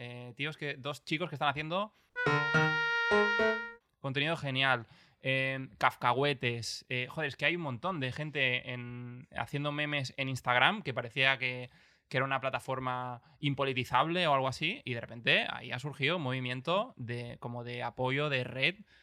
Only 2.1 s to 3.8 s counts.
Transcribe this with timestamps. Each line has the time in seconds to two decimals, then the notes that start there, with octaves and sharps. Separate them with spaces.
2.17 B4
2.26 D3 A#4
2.54 D#3
3.11 G#3
3.39 A3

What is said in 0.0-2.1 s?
eh, tíos que. Dos chicos que están haciendo